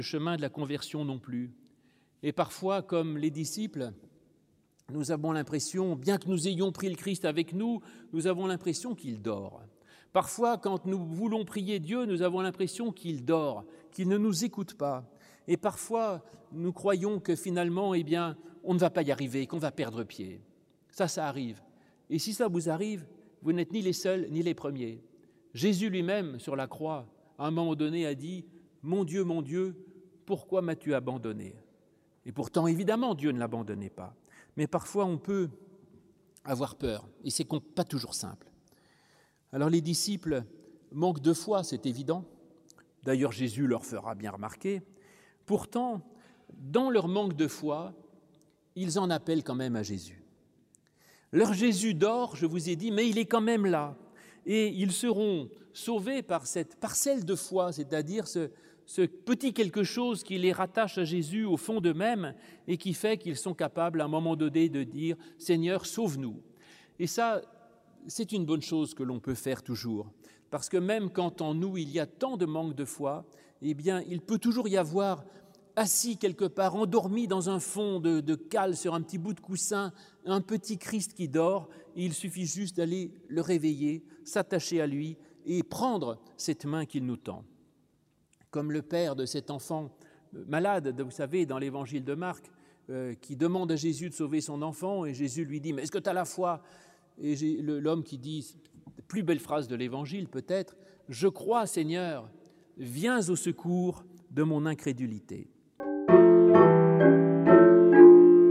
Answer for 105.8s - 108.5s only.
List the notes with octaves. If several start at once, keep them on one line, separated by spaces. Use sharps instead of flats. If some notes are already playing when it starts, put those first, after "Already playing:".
Already playing: D4 G4 C#5 G5
F3 A3 A4 E5 A#5 C#6
A3
E3 G3 A#4 E5 A5 C#6
C#4 G4 D5
F3 A3 E4 A#4 C#5
D4 F4 A4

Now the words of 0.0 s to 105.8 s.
chemin de la conversion non plus. Et parfois, comme les disciples, nous avons l'impression, bien que nous ayons pris le Christ avec nous, nous avons l'impression qu'il dort. Parfois, quand nous voulons prier Dieu, nous avons l'impression qu'il dort, qu'il ne nous écoute pas. Et parfois, nous croyons que finalement, eh bien, on ne va pas y arriver, qu'on va perdre pied. Ça, ça arrive. Et si ça vous arrive, vous n'êtes ni les seuls ni les premiers. Jésus lui-même, sur la croix, à un moment donné, a dit Mon Dieu, mon Dieu, pourquoi m'as-tu abandonné? Et pourtant, évidemment, Dieu ne l'abandonnait pas. Mais parfois, on peut avoir peur, et c'est pas toujours simple. Alors, les disciples manquent de foi, c'est évident. D'ailleurs, Jésus leur fera bien remarquer. Pourtant, dans leur manque de foi, ils en appellent quand même à Jésus. Leur Jésus dort, je vous ai dit, mais il est quand même là. Et ils seront sauvés par cette parcelle de foi, c'est-à-dire ce, petit quelque chose qui les rattache à Jésus au fond d'eux-mêmes et qui fait qu'ils sont capables à un moment donné de dire Seigneur, sauve-nous. Et ça, c'est une bonne chose que l'on peut faire toujours. Parce que même quand en nous il y a tant de manque de foi, eh bien, il peut toujours y avoir assis quelque part, endormi dans un fond de, de, cale sur un petit bout de coussin, un petit Christ qui dort, il suffit juste d'aller le réveiller, s'attacher à lui et prendre cette main qu'il nous tend. Comme le père de cet enfant malade, vous savez, dans l'évangile de Marc, euh, qui demande à Jésus de sauver son enfant, et Jésus lui dit, mais est-ce que tu as la foi? Et l'homme qui dit, plus belle phrase de l'évangile peut-être, je crois Seigneur, viens au secours de mon incrédulité.